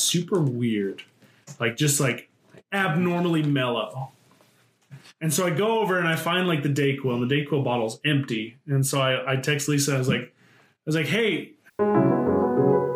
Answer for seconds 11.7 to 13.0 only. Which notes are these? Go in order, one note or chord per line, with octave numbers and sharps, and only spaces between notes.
G#3
C#3 F#3 E4
B3
F#2 G#3
B3
C#3 F#3 G#4
G#4
B4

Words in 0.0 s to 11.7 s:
super weird, like just like abnormally mellow. And so I go over and I find like the Dayquil, and the Dayquil bottle's empty. And so I, I text Lisa. I was like, I was like, hey,